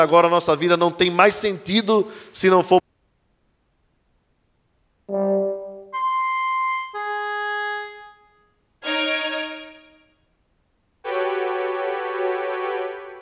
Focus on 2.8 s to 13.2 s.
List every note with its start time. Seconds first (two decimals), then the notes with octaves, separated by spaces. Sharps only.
5.11 G3
5.94 C6
6.95 G#4
8.85 D#4 C#5 D#5 F6 G#6 D7
11.04 F#4 G4 A4 B4 C#5 G5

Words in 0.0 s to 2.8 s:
agora a nossa vida não tem mais sentido se não for